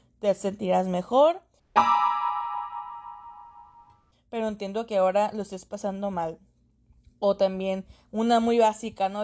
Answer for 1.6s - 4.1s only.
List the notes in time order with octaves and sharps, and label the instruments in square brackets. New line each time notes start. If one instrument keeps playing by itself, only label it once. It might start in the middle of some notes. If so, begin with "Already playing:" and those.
[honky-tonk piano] G#5 A#5 B5 D6 E6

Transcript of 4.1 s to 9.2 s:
pero entiendo que ahora lo estés pasando mal. O también una muy básica, ¿no?